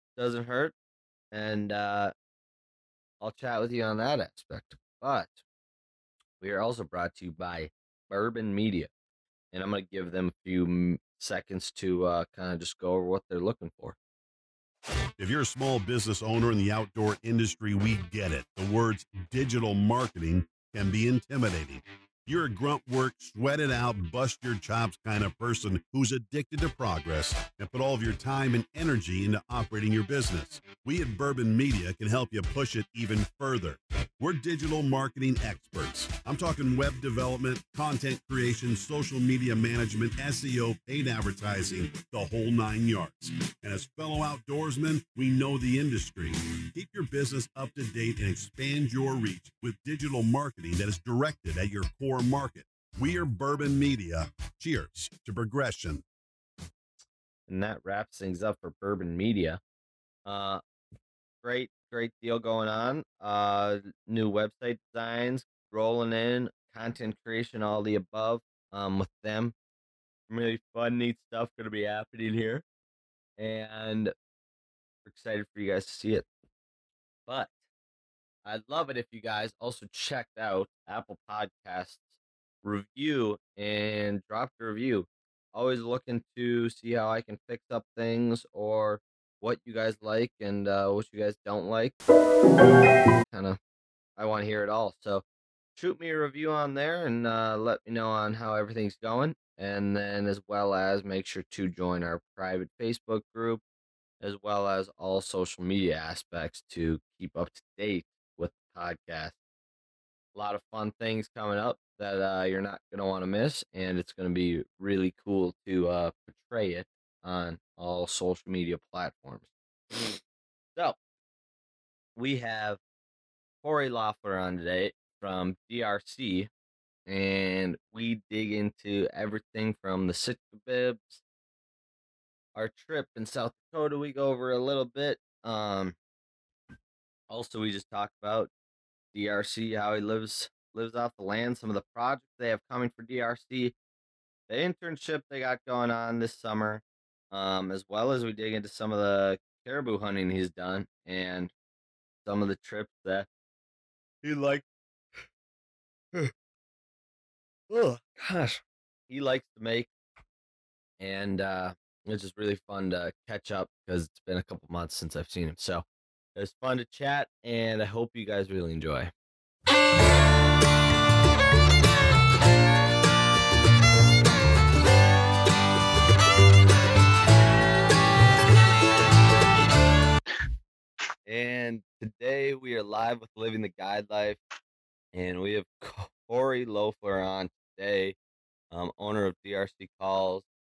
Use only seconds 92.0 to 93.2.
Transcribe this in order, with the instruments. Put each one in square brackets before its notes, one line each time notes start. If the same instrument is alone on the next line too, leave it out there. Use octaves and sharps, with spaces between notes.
[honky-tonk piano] D#4 B4 D5 E5
C#3 E3 F#3
B2 E3 G3 C#5 F5 G6
E5 G5 A#6 C7 D#7
A#2 F3 B5